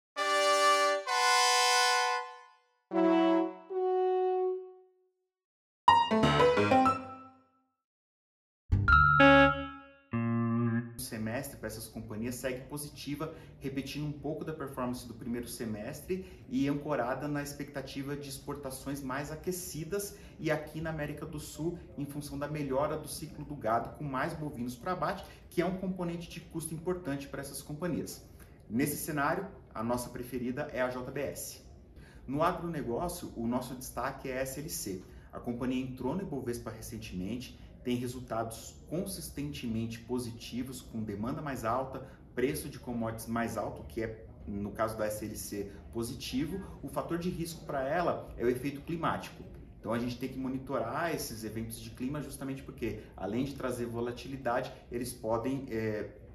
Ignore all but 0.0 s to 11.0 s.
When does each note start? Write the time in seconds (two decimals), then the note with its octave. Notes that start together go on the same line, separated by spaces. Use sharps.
0.18 D4 G4 D5
1.08 B4 F#5 A5 C6
2.92 F#3 E4
3.71 F#4
5.88 A#5
6.11 A3
6.23 D2
6.39 B4
6.57 G#2
6.71 C4
6.85 E6
8.72 C2 G2
8.88 D2 E6 F6
9.20 C#4
10.13 A#2